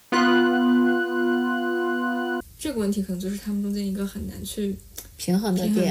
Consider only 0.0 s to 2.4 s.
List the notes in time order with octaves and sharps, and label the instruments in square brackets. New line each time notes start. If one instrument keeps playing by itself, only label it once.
[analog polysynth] B3 F4 F#6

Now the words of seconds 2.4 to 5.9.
这个问题可能就是他们中间一个很难去平衡的一